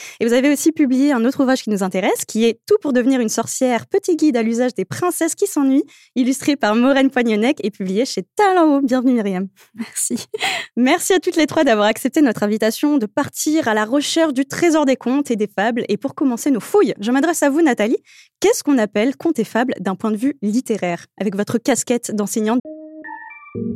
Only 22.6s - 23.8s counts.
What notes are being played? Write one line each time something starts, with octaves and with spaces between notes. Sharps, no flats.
D#4
A5 A#5
D6
A2 F#3 G#3 A#3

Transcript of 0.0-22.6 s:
Et vous avez aussi publié un autre ouvrage qui nous intéresse, qui est Tout pour devenir une sorcière, petit guide à l'usage des princesses qui s'ennuient, illustré par Maureen Poignonnec et publié chez Talent Bienvenue Myriam. Merci. Merci à toutes les trois d'avoir accepté notre invitation de partir à la recherche du trésor des contes et des fables. Et pour commencer nos fouilles, je m'adresse à vous, Nathalie. Qu'est-ce qu'on appelle contes et fables d'un point de vue littéraire Avec votre casquette d'enseignante,